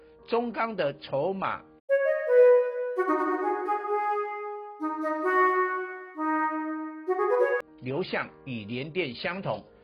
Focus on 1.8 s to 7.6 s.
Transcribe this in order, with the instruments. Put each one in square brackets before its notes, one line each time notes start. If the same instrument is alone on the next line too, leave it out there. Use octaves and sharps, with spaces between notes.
[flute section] C#5
D#5
B4
F#4
D#4
F#4
F#4
G#4
G#4
G#4
D#4
D#4
F#4
D#4
F#4
G#4
B4
C#5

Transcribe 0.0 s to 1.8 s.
中钢的筹码